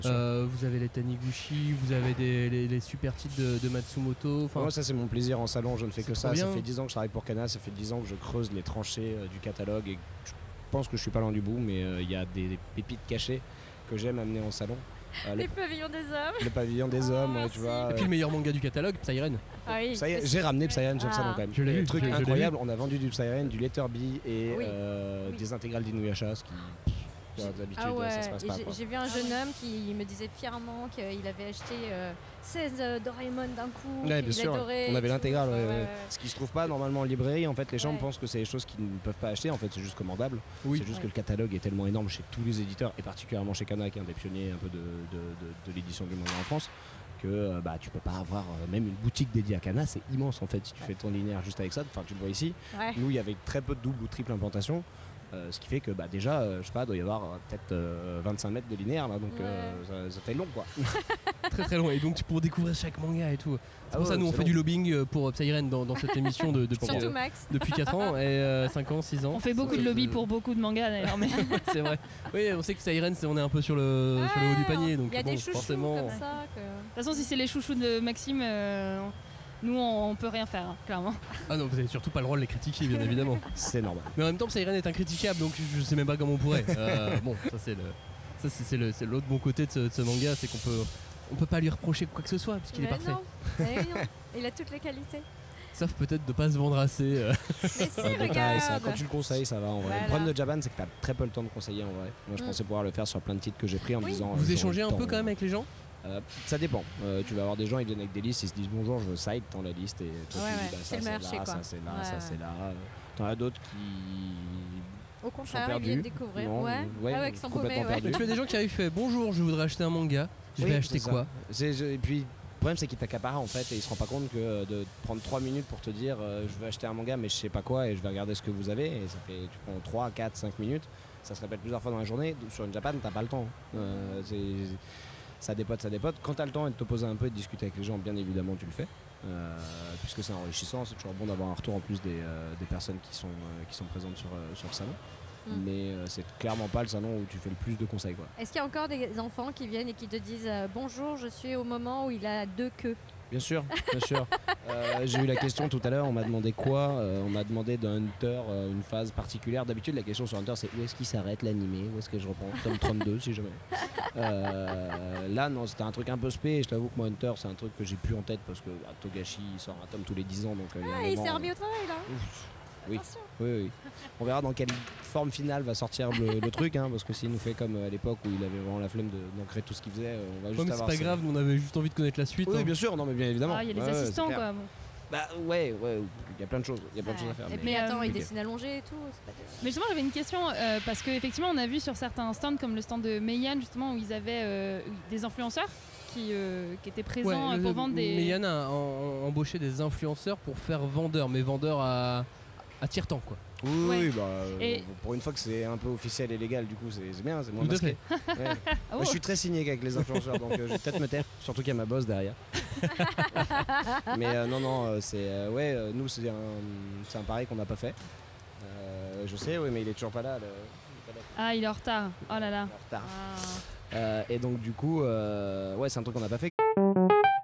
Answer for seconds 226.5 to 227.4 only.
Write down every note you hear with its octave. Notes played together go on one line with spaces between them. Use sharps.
A4
G3
F#3
G#4
G5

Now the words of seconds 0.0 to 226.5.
Euh, vous avez les Taniguchi, vous avez des, les, les super titres de, de Matsumoto. Enfin, Moi, ça, c'est mon plaisir en salon. Je ne fais que ça. bien. Ça fait 10 ans que je travaille pour Cana. Ça fait 10 ans que je creuse les tranchées euh, du catalogue. Et je pense que je suis pas loin du bout, mais euh, il y a des, des pépites cachées que j'aime amener en salon. Euh, Les le, pavillons des hommes. le pavillon des hommes, ouais, tu vois. Et puis le meilleur manga du catalogue, Psyren. Ah oui. Ça y est, j'ai ramené Psyren sur le Ah. salon quand même. Je l'ai Et vu, Truc incroyable, on a vendu du Psyren, du Letterby et Oui. euh, Oui. des intégrales d'Inuyasha, ce qui d'habitude Ah ouais, ça se passe et pas. j'ai- vu un jeune homme qui me disait fièrement qu'il avait acheté euh, 16 euh, Doraemon d'un coup. Ouais, bien sûr. adorait On avait l'intégrale. ouais, Ouais. Ce qui se trouve pas normalement en librairie. En fait, les gens Ouais. pensent que c'est des choses qu'ils ne peuvent pas acheter. En fait, c'est juste commandable. Oui. C'est juste que le catalogue est tellement énorme chez tous les éditeurs et particulièrement chez Kana, qui est un des pionniers un peu de, de- de- de l'édition du manga en France. Que euh, bah, tu peux pas avoir euh, même une boutique dédiée à Kana, c'est immense en fait si tu fais ton linéaire juste avec ça. Enfin, tu le vois ici. Ouais. Nous, il y avait très peu de double ou triple implantation. Euh, ce qui fait que bah, déjà, euh, je sais pas, doit y avoir euh, peut-être euh, 25 mètres de linéaire là, donc euh, ça, ça fait long quoi. Très très long. Et donc tu pourras découvrir chaque manga et tout. C'est Ah pour ça nous on c'est fait long. du lobbying pour Psyren dans, dans cette émission de, depuis, Surtout euh, Max. depuis 4 ans et 5 ans, 6 ans. On fait beaucoup de lobby pour beaucoup de mangas d'ailleurs. Mais... C'est vrai. Oui, on sait que c'est on est un peu sur le, sur le haut du panier, donc Il y a bon, des chouchous forcément. comme ça. Que... De toute façon, si c'est les chouchous de Maxime, euh, nous on, on peut rien faire, hein, clairement. Ah non, vous avez surtout pas le droit de les critiquer, bien évidemment. C'est normal. Mais en même temps, Siren est incritiquable, donc je, sais même pas comment on pourrait. Euh, bon, ça c'est le, ça c'est, c'est le, c'est l'autre bon côté de ce, de ce manga, c'est qu'on peut, on peut pas lui reprocher quoi que ce soit puisqu'il est parfait. non. Mais non. Il a toutes les qualités. Sauf peut-être de pas se vendre assez. euh. Mais si, En détail, ça, regarde. quand tu le conseilles, ça va en vrai. Voilà. Le problème de Japan, c'est que t'as très peu le temps de conseiller en vrai. Moi, je Mm. pensais pouvoir le faire sur plein de titres que j'ai pris en me disant. Vous euh, échangez un peu quand même avec les gens Euh, Ça dépend. Euh, tu vas avoir des gens, ils viennent avec des listes, ils se disent bonjour, je veux ça, ils te tendent la liste et toi Ouais, tu ouais. dis bah, ça c'est là, quoi. ça c'est là, Ouais, ça ouais. c'est là. T'en as d'autres qui. Au contraire, perdus. ils viennent découvrir. Non, ouais. ouais, ah sont ouais. tu as des gens qui arrivent fait bonjour, je voudrais acheter un manga. Je Oui, vais acheter quoi je- Et puis, le problème, c'est qu'il t'accapare en fait et il se rend pas compte que euh, de prendre 3 minutes pour te dire euh, je veux acheter un manga mais je sais pas quoi et je vais regarder ce que vous avez et ça fait tu prends 3, 4, 5 minutes, ça se répète plusieurs fois dans la journée. Sur une Japan, t'as pas le temps. Euh, c'est- ça dépote, ça dépote. Quand t'as le temps et de te poser un peu et de discuter avec les gens, bien évidemment, tu le fais. Euh, puisque c'est enrichissant, c'est toujours bon d'avoir un retour en plus des, euh, personnes qui sont, euh, qui sont présentes sur le salon. Mm. Mais euh, c'est clairement pas le salon où tu fais le plus de conseils. Quoi. Est-ce qu'il y a encore des enfants qui viennent et qui te disent euh, bonjour, je suis au moment où il a deux queues Bien sûr, bien sûr. Euh, J'ai eu la question tout à l'heure, on m'a demandé quoi Euh, On m'a demandé d'un Hunter euh, une phase particulière. D'habitude, la question sur Hunter, c'est où est-ce qu'il s'arrête l'animé? Où est-ce que je reprends? Tome 32, si jamais. Là, non, c'était un truc un peu spé. et Je t'avoue que moi, Hunter, c'est un truc que j'ai plus en tête parce que ah, Togashi il sort un tome tous les 10 ans. Donc, Ah, il s'est remis au travail là Ouf. Oui. oui, oui. On verra dans quelle forme finale va sortir le, le truc, hein, parce que s'il nous fait comme euh, à l'époque où il avait vraiment la flemme de- d'ancrer tout ce qu'il faisait, on va juste mais c'est avoir pas ça. grave, nous on avait juste envie de connaître la suite. Oui, hein. bien sûr, non, mais bien évidemment. Ah, il y a les Ouais, assistants quoi. Bah ouais, ouais, il y a plein de choses, il y a plein de choses à faire. Mais- attends, il Ok. dessine allongé et tout. c'est pas Mais justement, j'avais une question euh, parce qu'effectivement, on a vu sur certains stands, comme le stand de Meian, justement, où ils avaient euh, des influenceurs qui, euh, qui étaient présents Ouais, le- pour vendre des. Mais a en- embauché des influenceurs pour faire vendeurs, mais vendeurs à, à tiers-temps quoi. Oui, Ouais. oui, bah, euh, Et- pour une fois que c'est un peu officiel et légal, du coup, c'est bien, c'est moins Tout masqué. Ouais. Moi, bon je suis très cynique avec les influenceurs, donc euh, je vais peut-être me taire, surtout qu'il y a ma boss derrière. Mais euh, non, non, c'est. euh, ouais, euh, nous, c'est un, c'est un pari qu'on n'a pas fait. Euh, je sais, oui, mais il est toujours pas là. le-. Ah, il est en retard. Oh là là. Il est en retard. Ah. Euh, et donc du coup, euh, ouais, c'est un truc qu'on n'a pas fait.